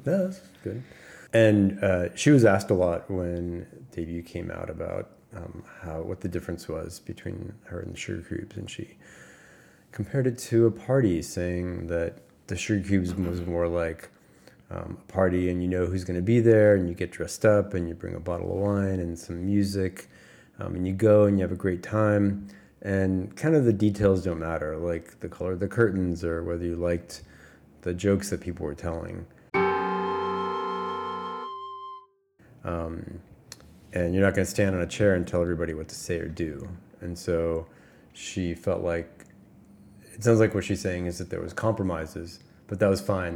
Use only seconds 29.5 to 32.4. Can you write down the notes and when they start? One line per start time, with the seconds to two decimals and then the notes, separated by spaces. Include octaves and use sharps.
29.54 F#2 B3 G4 A4 A#4 C6 C#7